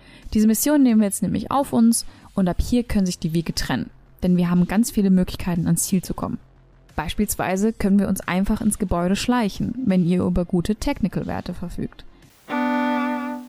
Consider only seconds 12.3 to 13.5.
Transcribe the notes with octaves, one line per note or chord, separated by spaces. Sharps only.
B3 D4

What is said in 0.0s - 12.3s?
Diese Mission nehmen wir jetzt nämlich auf uns und ab hier können sich die Wege trennen. Denn wir haben ganz viele Möglichkeiten ans Ziel zu kommen. Beispielsweise können wir uns einfach ins Gebäude schleichen, wenn ihr über gute Technical-Werte verfügt.